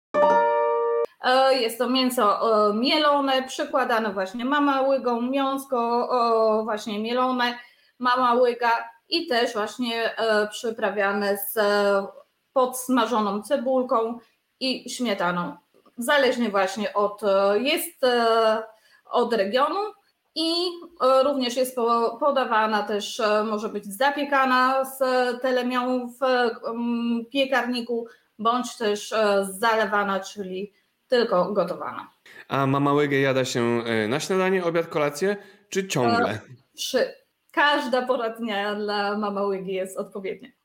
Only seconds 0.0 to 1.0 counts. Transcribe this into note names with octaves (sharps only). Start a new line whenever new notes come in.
D5
A#5
A#4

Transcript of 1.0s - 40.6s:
E, jest to mięso mielone, przykładane właśnie mama łygą, miąsko właśnie mielone, mama łyga i też właśnie przyprawiane z podsmażoną cebulką i śmietaną. Zależnie właśnie od, jest od regionu. I e, również jest podawana też, e, może być zapiekana z telemią w piekarniku, bądź też e, zalewana, czyli tylko gotowana. A mama łygę jada się na śniadanie, obiad, kolację, czy ciągle? Przy każda pora dnia dla mama łygi jest odpowiednia.